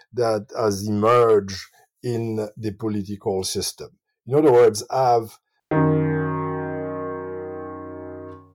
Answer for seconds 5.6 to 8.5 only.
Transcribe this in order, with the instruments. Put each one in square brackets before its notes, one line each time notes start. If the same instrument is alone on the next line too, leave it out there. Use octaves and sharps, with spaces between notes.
[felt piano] F#2 D#3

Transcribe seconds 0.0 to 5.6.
that has emerged in the political system. In other words have